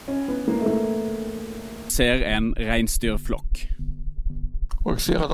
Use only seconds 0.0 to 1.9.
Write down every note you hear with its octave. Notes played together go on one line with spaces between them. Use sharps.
C#4
B3
A#3
A3
A#3